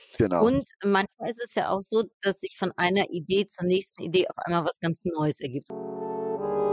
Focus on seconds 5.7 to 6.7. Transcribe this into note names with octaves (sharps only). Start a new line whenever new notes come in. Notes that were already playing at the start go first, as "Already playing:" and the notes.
Already playing: C#3 F#3 A3
A4
D#2 D3 G3 G#4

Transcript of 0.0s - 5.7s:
Genau. Und manchmal ist es ja auch so, dass sich von einer Idee zur nächsten Idee auf einmal was ganz Neues ergibt.